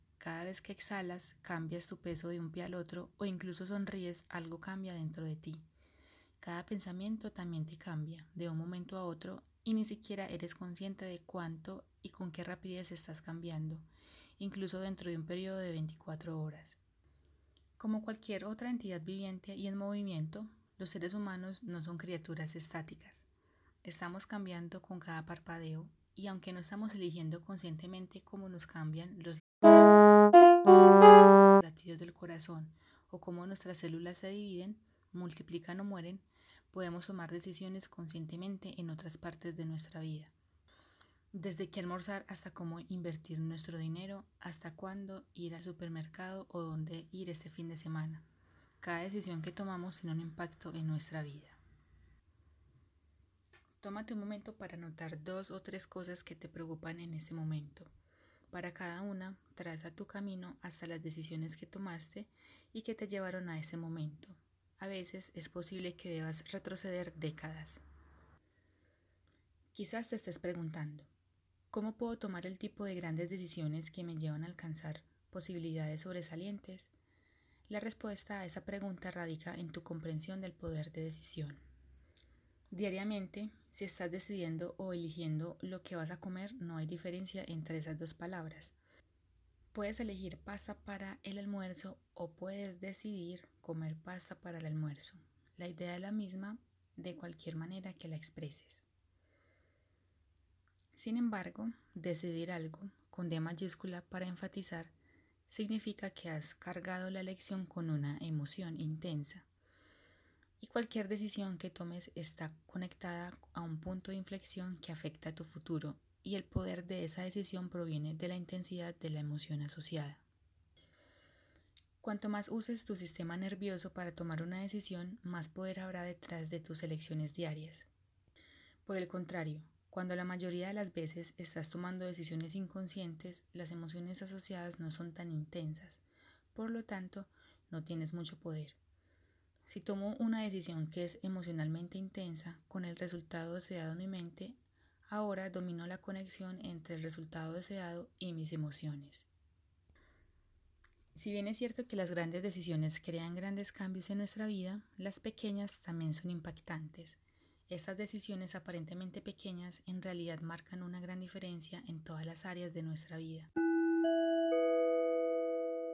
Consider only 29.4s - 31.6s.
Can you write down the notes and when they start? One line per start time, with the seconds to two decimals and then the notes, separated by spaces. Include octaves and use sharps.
29.64 G#3 E4
30.33 F4
30.67 G3 F#4
31.02 G#4